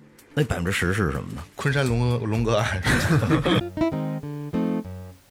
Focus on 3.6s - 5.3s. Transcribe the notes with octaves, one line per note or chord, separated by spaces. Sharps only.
F#2 F4
D#4
E4
D#3 G#3 C4 D#4
D3
F3 A3 C4 D#4
F#2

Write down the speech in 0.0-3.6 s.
那百分之十是什么呢？昆山龙哥龙哥案，